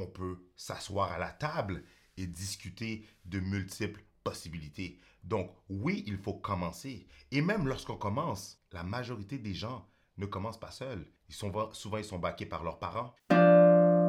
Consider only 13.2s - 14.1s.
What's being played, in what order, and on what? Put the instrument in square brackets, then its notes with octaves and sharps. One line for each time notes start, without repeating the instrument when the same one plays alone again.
[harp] F3 D4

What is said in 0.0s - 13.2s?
peut s'asseoir à la table et discuter de multiples possibilités. Donc oui, il faut commencer. Et même lorsqu'on commence, la majorité des gens ne commencent pas seuls. Ils sont, souvent, ils sont baqués par leurs parents.